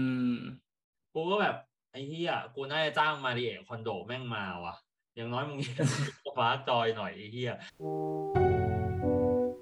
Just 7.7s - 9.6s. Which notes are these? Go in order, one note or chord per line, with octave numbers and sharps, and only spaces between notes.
D#3 G4
G1 F2 A2 C3 F#4 F#5
B3 D4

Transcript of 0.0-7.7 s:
มกูก็แบบไอ้ที่อะกูน่าจะจ้างมาริเอะคอนโดแม่งมาว่ะอย่างน้อยมึงสปาร์กจอยหน่อยไอ้เหี้ย